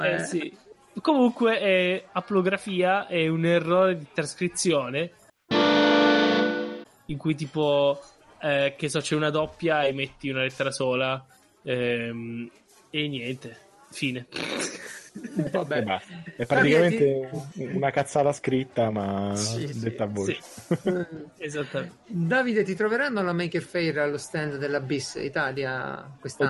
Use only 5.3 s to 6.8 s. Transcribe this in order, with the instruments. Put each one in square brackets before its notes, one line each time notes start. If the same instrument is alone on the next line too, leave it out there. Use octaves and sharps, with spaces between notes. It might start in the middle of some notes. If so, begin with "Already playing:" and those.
[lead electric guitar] A3 A#4 [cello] D4 [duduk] F4 [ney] B4